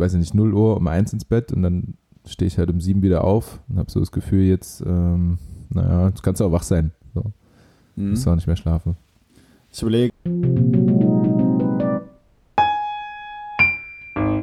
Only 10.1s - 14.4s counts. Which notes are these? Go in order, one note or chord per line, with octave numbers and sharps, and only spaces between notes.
F3
C3
A#2
F#3
G#3
D#4
D#4
C4
B4
D5
G#5
D7
G#1